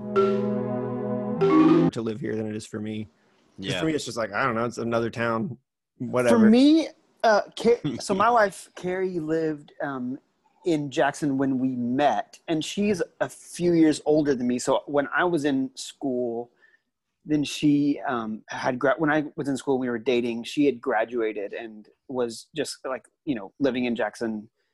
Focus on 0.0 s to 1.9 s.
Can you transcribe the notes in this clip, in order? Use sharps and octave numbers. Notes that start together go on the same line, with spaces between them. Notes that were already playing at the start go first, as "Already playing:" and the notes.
Already playing: B2 G#3 B3
G4
E3 A3 C4 G4
D#4
E4
F4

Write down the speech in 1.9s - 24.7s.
to live here than it is for me. yeah. For me, it's just like I don't know, it's another town, whatever. For me, uh, so my wife Carrie lived um, in Jackson when we met, and she's a few years older than me. So when I was in school, then she um, had gra- when I was in school, we were dating. She had graduated and was just like you know living in Jackson